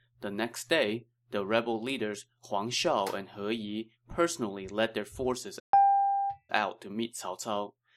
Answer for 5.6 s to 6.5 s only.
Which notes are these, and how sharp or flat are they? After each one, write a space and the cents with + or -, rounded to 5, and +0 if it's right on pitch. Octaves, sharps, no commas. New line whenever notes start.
G5 +25